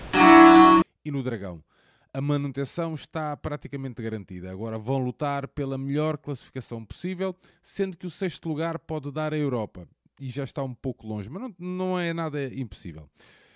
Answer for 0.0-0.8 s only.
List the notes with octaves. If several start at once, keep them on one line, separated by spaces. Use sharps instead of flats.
F#3 D4 E4 F#4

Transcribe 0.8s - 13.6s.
e no Dragão a manutenção está praticamente garantida. Agora vão lutar pela melhor classificação possível, sendo que o sexto lugar pode dar a Europa. E já está um pouco longe, mas não, não é nada impossível.